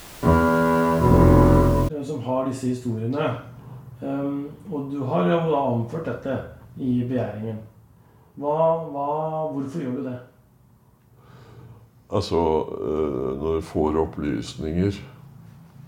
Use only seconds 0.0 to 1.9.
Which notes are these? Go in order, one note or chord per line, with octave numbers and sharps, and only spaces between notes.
E2
F1 B2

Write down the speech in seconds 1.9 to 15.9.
som har disse historiene, Um, og du har jo da anført dette i begjæringen. Hva, hva, hvorfor gjør du det? Altså, eh, når du får opplysninger